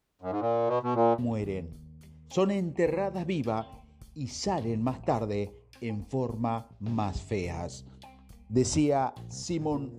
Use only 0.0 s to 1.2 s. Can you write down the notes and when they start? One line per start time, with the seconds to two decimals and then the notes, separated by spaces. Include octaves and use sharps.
0.22 F#2
0.31 G#2
0.40 A#2
0.68 B2
0.83 B2
0.94 A#2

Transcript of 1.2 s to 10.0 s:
mueren. Son enterradas vivas y salen más tarde en forma más feas. Decía Simon